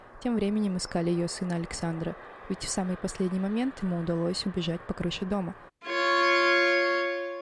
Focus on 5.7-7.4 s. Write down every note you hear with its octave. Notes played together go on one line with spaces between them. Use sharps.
F4 C#5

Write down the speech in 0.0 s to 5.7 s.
тем временем искали ее сына Александра, ведь в самый последний момент ему удалось убежать по крыше дома.